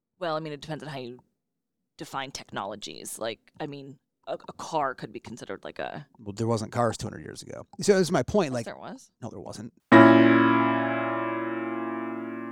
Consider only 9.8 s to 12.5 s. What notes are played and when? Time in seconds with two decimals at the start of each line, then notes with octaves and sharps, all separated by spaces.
9.92 A#2 C#4 E4 A#6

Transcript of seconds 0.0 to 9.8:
Well, I mean, it depends on how you define technologies. Like, I mean, a, a car could be considered like a. Well, there wasn't cars two hundred years ago. So this is my point. Yes, Like, there was no, there wasn't.